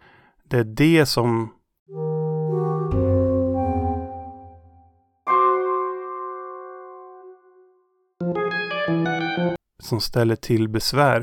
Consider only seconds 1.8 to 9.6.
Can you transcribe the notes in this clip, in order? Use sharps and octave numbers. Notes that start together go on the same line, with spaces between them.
D#3 G4
F#4 G4
F#2 C4 F#4
E2 G5
F#4 C5 C6 D6
F3
G#4
G#5
D5
E3
F#5
G5
F3